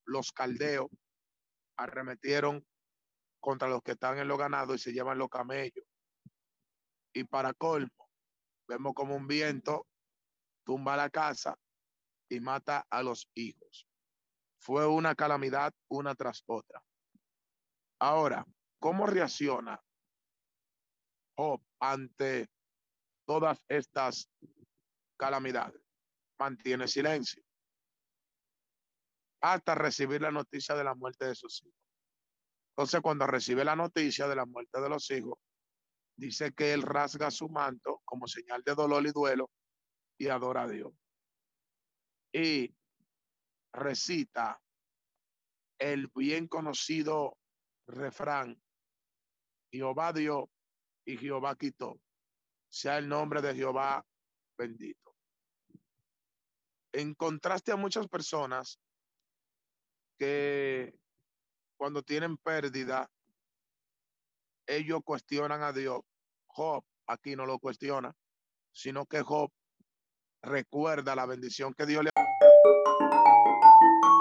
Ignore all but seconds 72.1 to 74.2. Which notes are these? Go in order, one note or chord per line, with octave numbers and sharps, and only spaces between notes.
G5
D5
G#4
C6
D#4
A#5
G#5
F#4
A5
E4
C#6